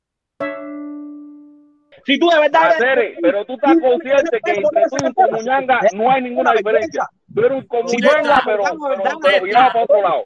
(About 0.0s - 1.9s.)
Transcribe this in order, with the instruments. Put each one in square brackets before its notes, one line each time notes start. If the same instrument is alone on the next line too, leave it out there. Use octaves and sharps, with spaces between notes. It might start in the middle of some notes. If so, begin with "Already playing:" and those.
[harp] D4 [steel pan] C#5 E5